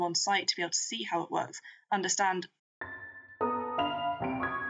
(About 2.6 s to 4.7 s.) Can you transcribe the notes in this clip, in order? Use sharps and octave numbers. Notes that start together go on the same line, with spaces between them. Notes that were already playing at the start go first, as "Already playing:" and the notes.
A6
B3 A4 A#5 D#6
D3 D4 F5 B5 F7
C2 C3 D7
C#6 D#6 G#6